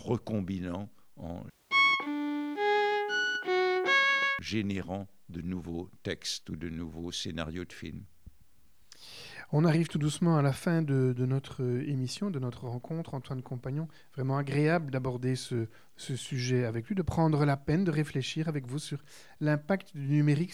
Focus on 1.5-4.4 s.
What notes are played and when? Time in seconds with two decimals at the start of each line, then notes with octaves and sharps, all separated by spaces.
1.72 C#6
2.03 D4
2.57 G#4
3.10 F#6
3.45 F#4
3.87 C#5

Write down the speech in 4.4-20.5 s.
générant de nouveaux textes ou de nouveaux scénarios de films. On arrive tout doucement à la fin de, notre émission, de notre rencontre. Antoine Compagnon, vraiment agréable d'aborder ce, sujet avec lui, de prendre la peine de réfléchir avec vous sur l'impact du numérique